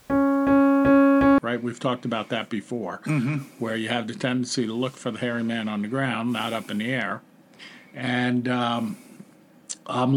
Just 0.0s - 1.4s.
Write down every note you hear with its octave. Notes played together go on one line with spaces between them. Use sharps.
C#4
C#4
C#4
C#4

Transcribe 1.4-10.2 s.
right? We've talked about that before. Mm-hmm. where you have the tendency to look for the hairy man on the ground not up in the air. And um, i'm